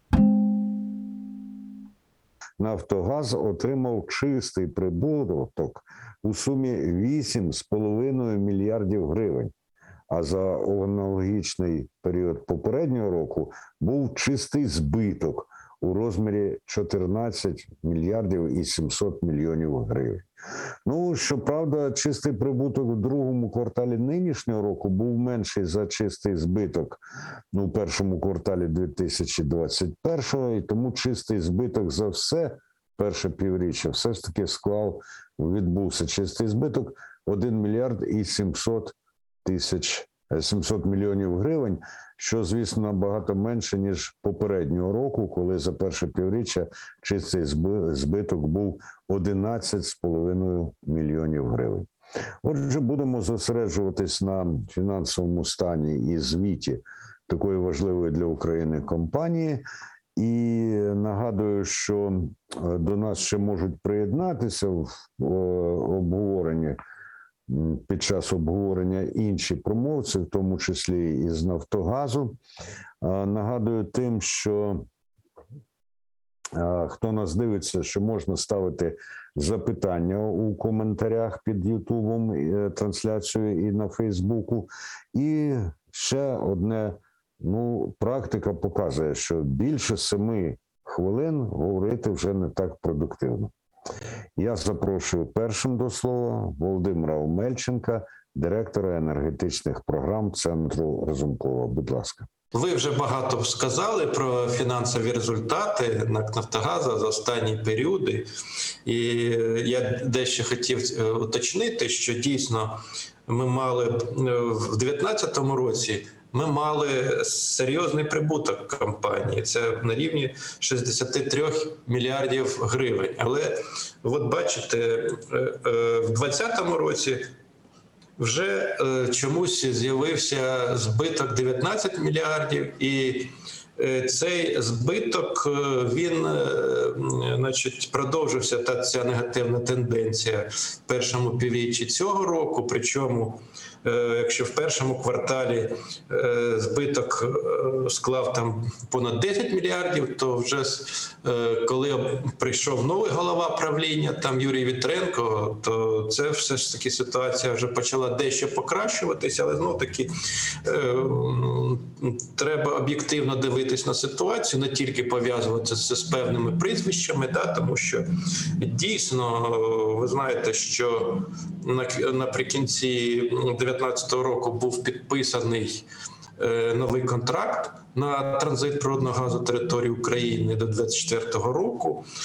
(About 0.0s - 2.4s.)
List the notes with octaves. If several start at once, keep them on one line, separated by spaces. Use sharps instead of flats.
G#3 C4